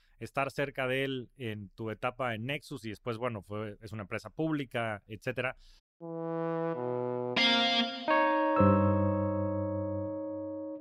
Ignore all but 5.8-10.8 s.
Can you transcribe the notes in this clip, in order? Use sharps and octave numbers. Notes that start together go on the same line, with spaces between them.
E3
B2
A#3 C4 F5
D#4 C#5
G2 C5 E6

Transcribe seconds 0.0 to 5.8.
estar cerca de él en tu etapa en Nexus y después, bueno, fue, es una empresa pública, etcétera.